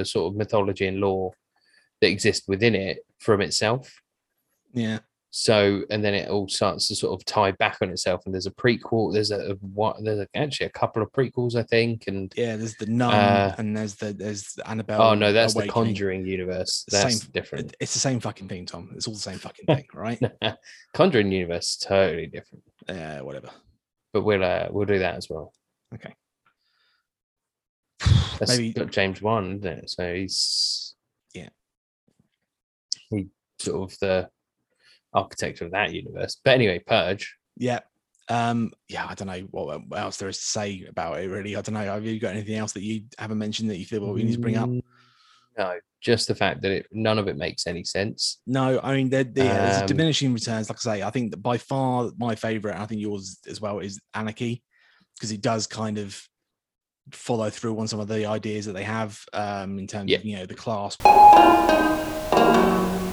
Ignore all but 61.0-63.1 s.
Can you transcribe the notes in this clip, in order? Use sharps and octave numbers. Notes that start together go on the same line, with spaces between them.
G#5
E4 F4
D#4
E3 A#3
F#3